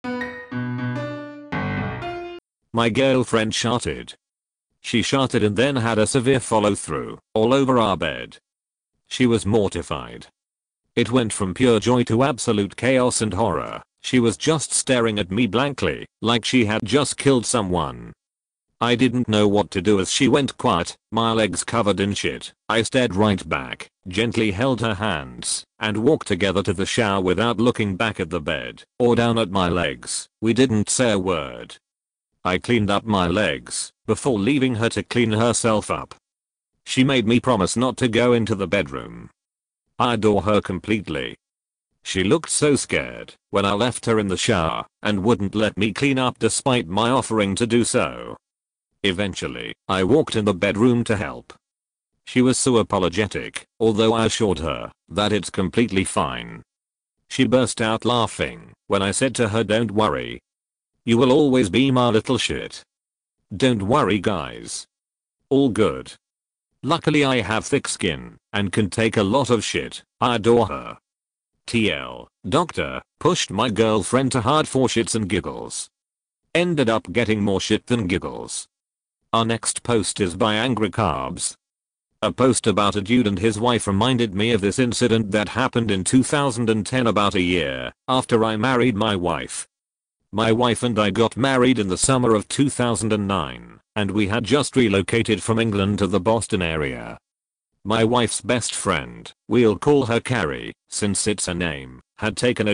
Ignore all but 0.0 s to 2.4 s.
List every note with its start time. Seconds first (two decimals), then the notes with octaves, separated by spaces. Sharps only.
0.04 B3
0.21 A#6
0.52 B2
0.78 B2
0.96 D4
1.52 G1
1.77 B1
2.02 F4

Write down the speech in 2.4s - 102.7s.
My girlfriend shouted. She shouted and then had a severe follow through all over our bed. She was mortified. It went from pure joy to absolute chaos and horror. She was just staring at me blankly, like she had just killed someone. I didn't know what to do as she went quiet, my legs covered in shit. I stared right back, gently held her hands, and walked together to the shower without looking back at the bed or down at my legs. We didn't say a word. I cleaned up my legs before leaving her to clean herself up. She made me promise not to go into the bedroom I adore her completely. She looked so scared when I left her in the shower and wouldn't let me clean up despite my offering to do so. Eventually, I walked in the bedroom to help. She was so apologetic, although I assured her that it's completely fine. She burst out laughing when I said to her don't worry. You will always be my little shit. Don't worry guys. All good. Luckily I have thick skin and can take a lot of shit. I adore her. TL, doctor, pushed my girlfriend to hard for shits and giggles. Ended up getting more shit than giggles. Our next post is by Angry Carbs. A post about a dude and his wife reminded me of this incident that happened in 2010 about a year after I married my wife. My wife and I got married in the summer of 2009 and we had just relocated from England to the Boston area. My wife's best friend, we'll call her Carrie, since it's a name, had taken a